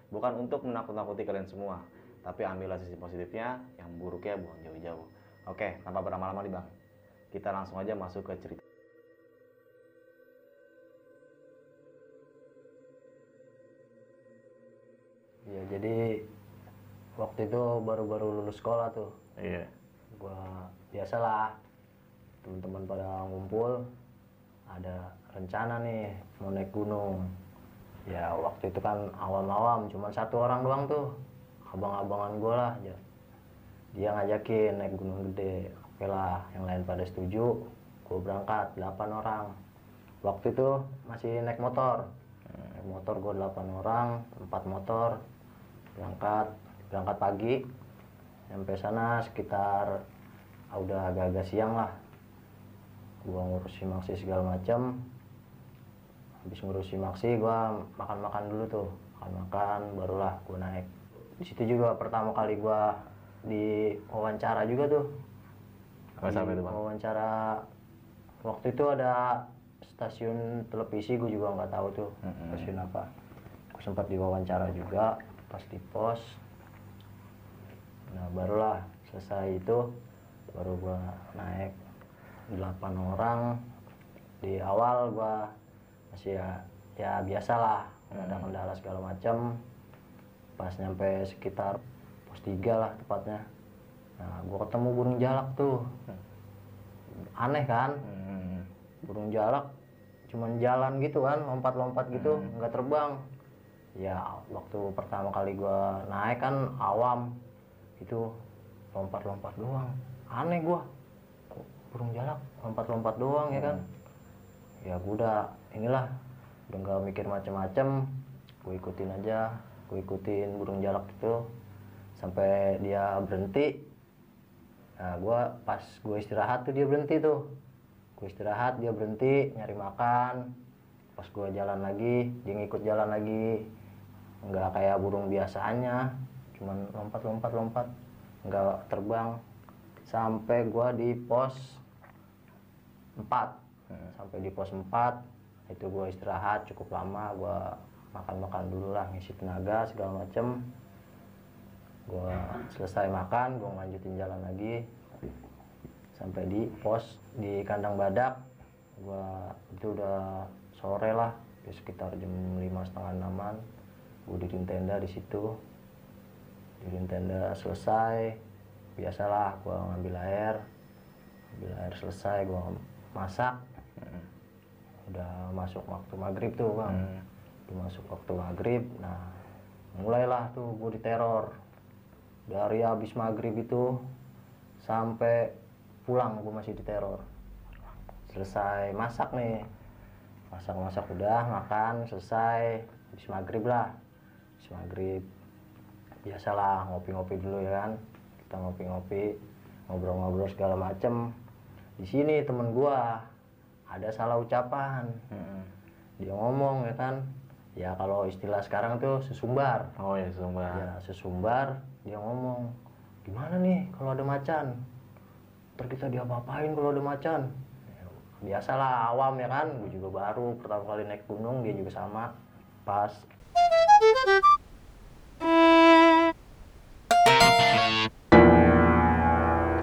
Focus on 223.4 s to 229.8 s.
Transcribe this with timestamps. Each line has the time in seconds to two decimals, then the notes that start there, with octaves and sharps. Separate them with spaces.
223.55 F5
223.70 E5
223.87 G#5
224.00 A4
224.14 C5
224.25 G4
224.42 D6
225.45 E4
227.11 F5
227.26 C3 A#4 E5
227.41 F5
227.59 C2 D4
227.74 A2 C#5
228.32 A#1 E2 F3 A#3 D5 B6